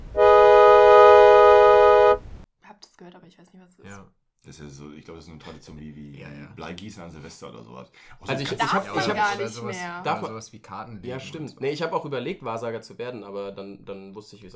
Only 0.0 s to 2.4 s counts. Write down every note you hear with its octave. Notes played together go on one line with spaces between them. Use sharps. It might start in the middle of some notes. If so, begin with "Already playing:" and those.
G#4 B4 D#5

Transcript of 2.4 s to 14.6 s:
habe das gehört, aber ich weiß nicht, was es ist. Ja. Das ist ja so, ich glaube, das ist eine Tradition wie, wie Ja, ja. Bleigießen an Silvester oder sowas. Auch Also so ich- ich hab- Darf man hab- gar oder nicht sowas, mehr. Darf man- sowas wie Karten Ja, stimmt. Nee, ich habe auch überlegt, Wahrsager zu werden, aber dann, dann wusste ich, wie es